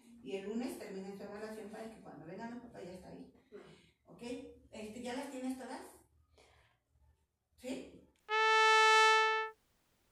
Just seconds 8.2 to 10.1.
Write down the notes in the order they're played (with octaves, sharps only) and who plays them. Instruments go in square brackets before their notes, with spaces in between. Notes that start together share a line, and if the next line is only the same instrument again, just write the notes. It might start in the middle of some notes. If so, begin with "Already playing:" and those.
[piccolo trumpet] A4